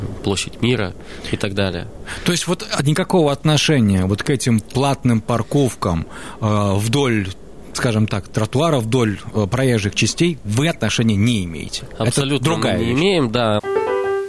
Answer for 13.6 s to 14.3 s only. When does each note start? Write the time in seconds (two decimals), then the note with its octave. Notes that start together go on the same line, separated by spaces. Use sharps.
13.63 G4
13.76 A4
13.87 G4 B4
14.04 G4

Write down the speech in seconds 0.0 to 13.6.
Площадь Мира и так далее. То есть вот никакого отношения вот к этим платным парковкам э, вдоль скажем так, тротуара вдоль э, проезжих частей вы отношения не имеете. Абсолютно это другая мы не вещь. имеем, да.